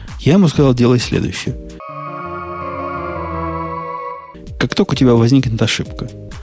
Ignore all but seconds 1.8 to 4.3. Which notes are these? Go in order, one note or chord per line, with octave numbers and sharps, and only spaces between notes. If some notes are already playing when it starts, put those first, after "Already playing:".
Already playing: C#5 D#5
D3
F3
F2
F2
C#3 C5 D5
F3 C#5 D#5
D#5
E2 C5 D5
E2 B4 C#5
E3